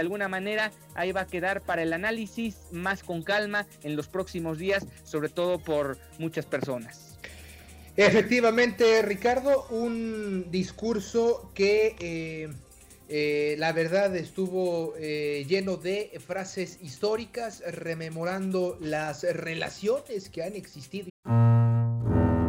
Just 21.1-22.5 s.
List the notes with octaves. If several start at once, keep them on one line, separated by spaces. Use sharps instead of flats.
A#2
G#1 E2